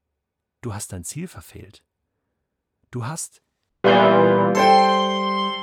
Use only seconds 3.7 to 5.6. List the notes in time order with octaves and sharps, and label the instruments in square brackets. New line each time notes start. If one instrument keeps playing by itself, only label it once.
[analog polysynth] A#2 E3 F4 [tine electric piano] G3 G6 [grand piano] B3
[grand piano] A4 C5 G5 [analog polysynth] C6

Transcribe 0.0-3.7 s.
du hast dein Ziel verfehlt. Du hast